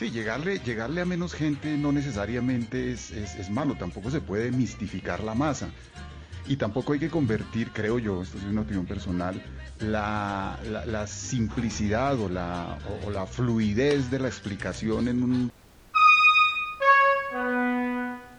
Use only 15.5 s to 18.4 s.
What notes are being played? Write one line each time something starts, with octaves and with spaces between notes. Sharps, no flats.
D#6
C#5
B3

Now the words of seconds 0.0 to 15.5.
Sí, llegarle, llegarle a menos gente no necesariamente es, es, es malo, tampoco se puede mistificar la masa. Y tampoco hay que convertir, creo yo, esto es una opinión personal, la, la- la simplicidad o la, o- o la fluidez de la explicación en un